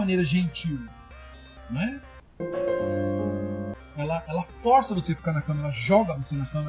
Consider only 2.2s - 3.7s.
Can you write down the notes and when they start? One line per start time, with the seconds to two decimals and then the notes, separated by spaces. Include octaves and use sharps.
2.40 F3 C5
2.54 C#5
2.68 C5
2.80 G2
3.19 G#3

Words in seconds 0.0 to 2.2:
maneira gentil. Né?